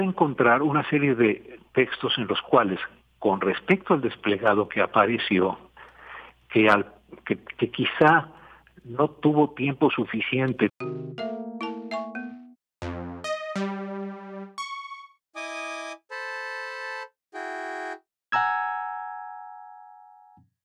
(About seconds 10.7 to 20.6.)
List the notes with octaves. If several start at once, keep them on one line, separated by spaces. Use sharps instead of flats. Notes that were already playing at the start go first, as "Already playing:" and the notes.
C3 D#3 F#4
A3 A#3 A4 E5
E4 A#4 A5
E5 G#5 C#6
B3
F2
D#5
G3
C#6
E4 D#5 G#5 D6 D#6
A4 C5 A5 B5
E4 F#4 G#4 G5
F#5 G#5 A#5 E6 G#6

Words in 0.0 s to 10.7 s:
encontrar una serie de textos en los cuales, con respecto al desplegado que apareció, que, al, que, que quizá no tuvo tiempo suficiente